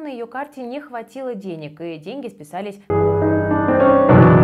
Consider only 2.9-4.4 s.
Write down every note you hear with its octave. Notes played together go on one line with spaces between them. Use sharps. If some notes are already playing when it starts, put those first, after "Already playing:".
Already playing: G1 G2 E3 G#4
D#4
D4
C4
C#4
F#1 E2 B2 F#3 D4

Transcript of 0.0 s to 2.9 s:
на ее карте не хватило денег, и деньги списались